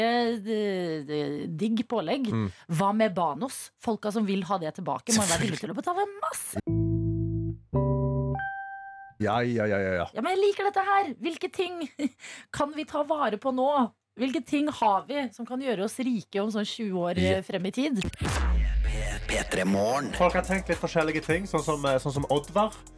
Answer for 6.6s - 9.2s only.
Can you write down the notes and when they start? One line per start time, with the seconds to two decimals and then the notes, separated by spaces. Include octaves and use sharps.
6.67 A#1 A2 E3 E4
7.73 C#2 C#3 B3 G4 D5 B5
8.35 G5 G6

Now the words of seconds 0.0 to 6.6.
eh, digg pålegg, Mm. hva med Banos? Folka som vil ha det tilbake, må jo være villige til å betale masse.